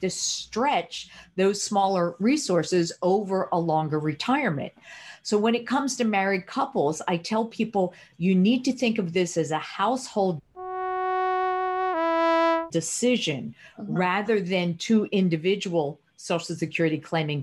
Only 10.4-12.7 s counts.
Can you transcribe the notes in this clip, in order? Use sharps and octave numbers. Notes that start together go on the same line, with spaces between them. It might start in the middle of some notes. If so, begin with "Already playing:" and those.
F#4
E4